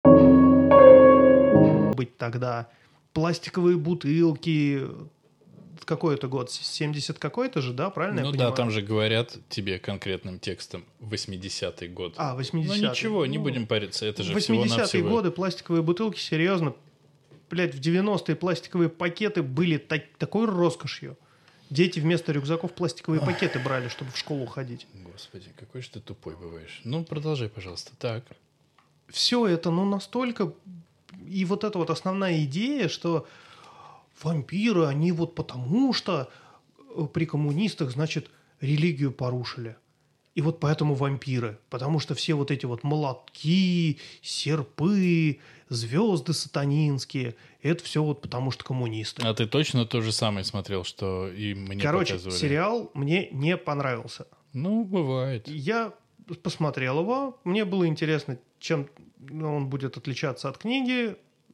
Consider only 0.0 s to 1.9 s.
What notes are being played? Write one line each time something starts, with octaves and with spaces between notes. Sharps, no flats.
F2 C3 D#3 C#5
C#5
C5
G#2 D#3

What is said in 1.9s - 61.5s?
быть тогда. Пластиковые бутылки, какой это год? 70 какой-то же, да, правильно я ну да, понимаю? там же говорят тебе конкретным текстом 80-й год. А, 80-й. Ну ничего, не Ну, будем париться, это же 80-е всего-навсего... годы пластиковые бутылки, серьезно, блядь, в 90-е пластиковые пакеты были так- такой роскошью. Дети вместо рюкзаков пластиковые пакеты брали, чтобы в школу ходить. Господи, какой же ты тупой бываешь. Ну, продолжай, пожалуйста. Так. все это, ну, настолько... И вот эта вот основная идея, что вампиры, они вот потому что э, при коммунистах, значит, религию порушили. И вот поэтому вампиры. Потому что все вот эти вот молотки, серпы, звезды сатанинские, это все вот потому что коммунисты. А ты точно то же самое смотрел, что и мне Короче, показывали? сериал мне не понравился. Ну, бывает. Я посмотрел его, мне было интересно, чем он будет отличаться от книги.